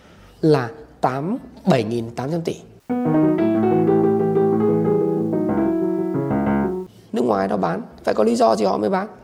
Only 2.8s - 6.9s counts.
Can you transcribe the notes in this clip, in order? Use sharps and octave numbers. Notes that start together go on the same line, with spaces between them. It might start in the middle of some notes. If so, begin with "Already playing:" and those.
B3
D#3
D#4
F#3
A2 E4
A2
F#4
E3
A2 G4
A2 G4
E3 G4
A2 G4
A2
G#4
E3
G3 G#4
E3
A2
F#3 D#4
C#2
E4
F#3
F#3
F#3
C#3
C#2
C#2
F#3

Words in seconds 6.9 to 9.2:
Nước ngoài nó bán, phải có lý do gì họ mới bán?